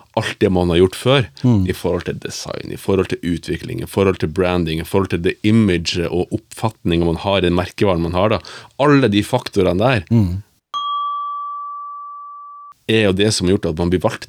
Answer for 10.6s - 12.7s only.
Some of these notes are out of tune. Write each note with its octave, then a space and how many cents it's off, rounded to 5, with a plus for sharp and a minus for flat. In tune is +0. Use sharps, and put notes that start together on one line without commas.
D6 -25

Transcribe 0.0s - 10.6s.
alt det man har gjort før, Mm. i forhold til design, i forhold til utvikling, i forhold til branding, i forhold til det imaget og oppfatninga man har, den merkevaren man har. da. Alle de faktorene der Mm.